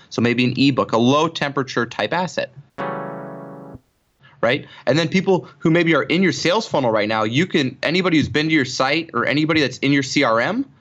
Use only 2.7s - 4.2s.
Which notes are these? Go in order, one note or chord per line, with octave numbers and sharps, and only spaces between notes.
C#3 E3 F#3 G3 A3 C#4